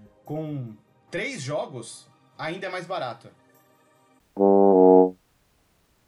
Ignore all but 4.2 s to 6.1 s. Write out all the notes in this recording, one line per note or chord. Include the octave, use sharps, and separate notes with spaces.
G2
F#2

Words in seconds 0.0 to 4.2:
com três jogos, ainda é mais barato.